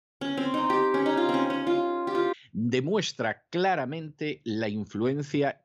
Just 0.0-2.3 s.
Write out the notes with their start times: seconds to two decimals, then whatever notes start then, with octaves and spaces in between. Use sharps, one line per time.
0.21 C#4
0.37 C4
0.54 D#4
0.70 G4
0.94 C#4
1.06 D#4
1.17 F4
1.29 C4
1.34 C#4
1.50 C#4
1.67 F4
2.07 G4
2.15 F4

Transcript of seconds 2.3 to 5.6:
demuestra claramente la influencia